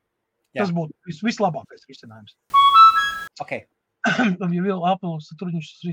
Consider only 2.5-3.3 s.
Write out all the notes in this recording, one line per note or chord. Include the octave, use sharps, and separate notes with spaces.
C#6
E6
G#6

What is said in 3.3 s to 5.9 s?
Okay. Tad, ja vēl Apple tur viņš